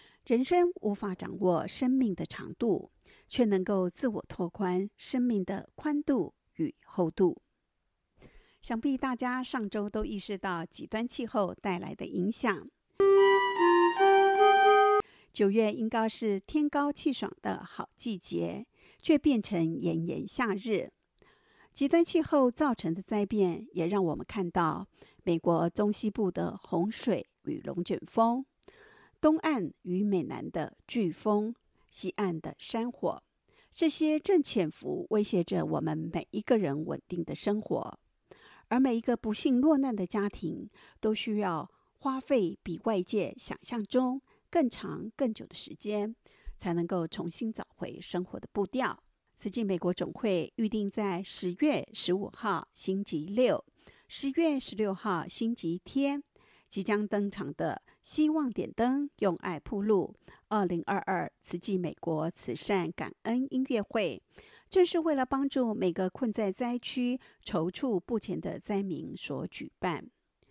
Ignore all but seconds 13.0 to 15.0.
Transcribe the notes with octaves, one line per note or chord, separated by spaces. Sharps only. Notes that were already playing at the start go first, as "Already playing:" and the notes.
Already playing: G4
B5
F4 A#5
G4 G5
G#4 G5
G#4